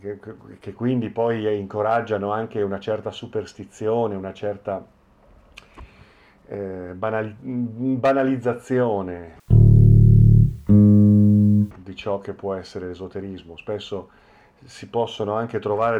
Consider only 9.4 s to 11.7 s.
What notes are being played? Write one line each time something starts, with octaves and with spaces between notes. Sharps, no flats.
D1
G#2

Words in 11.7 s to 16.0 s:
di ciò che può essere l'esoterismo. Spesso si possono anche trovare